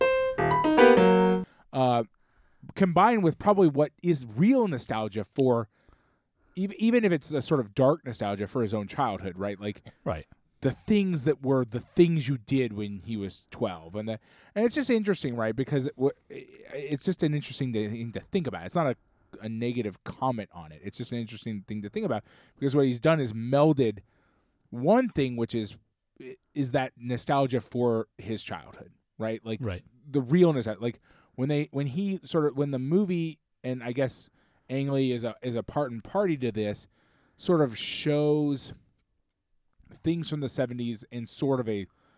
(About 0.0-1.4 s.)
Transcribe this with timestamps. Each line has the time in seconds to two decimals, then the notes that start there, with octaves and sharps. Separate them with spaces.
0.01 C5
0.38 D#1
0.51 B5
0.64 D#4
0.77 A#3 B3 G4 B4
0.97 F#3 A#3